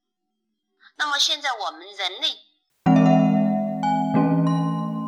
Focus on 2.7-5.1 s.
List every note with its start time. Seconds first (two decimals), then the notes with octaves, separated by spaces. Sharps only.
2.86 E3 G#3 C4 F#5
2.96 E5
3.06 F#5
3.83 G#5
4.14 E3 A3 C#4
4.47 C6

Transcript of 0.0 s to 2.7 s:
那么现在我们人类